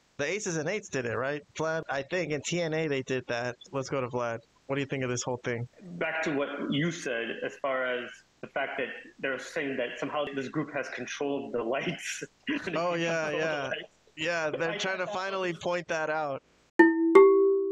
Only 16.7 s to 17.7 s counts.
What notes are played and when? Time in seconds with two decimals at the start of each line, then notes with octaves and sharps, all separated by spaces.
16.79 E4
17.15 G4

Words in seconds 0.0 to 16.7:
The Aces and Eights did it, right, Vlad? I think in TNA they did that. Let's go to Vlad. What do you think of this whole thing? Back to what you said, as far as the fact that they're saying that somehow this group has control of the lights. oh yeah, yeah, yeah. They're trying to finally point that out.